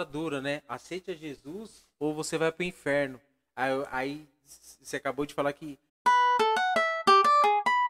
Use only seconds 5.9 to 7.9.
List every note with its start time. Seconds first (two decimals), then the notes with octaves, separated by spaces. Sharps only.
6.06 B4
6.39 A4
6.56 F#5
6.76 E5
7.07 G4
7.24 D5
7.44 G#4
7.66 B5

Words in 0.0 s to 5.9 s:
dura, né? Aceite a Jesus ou você vai pro inferno. Aí, aí você acabou de falar que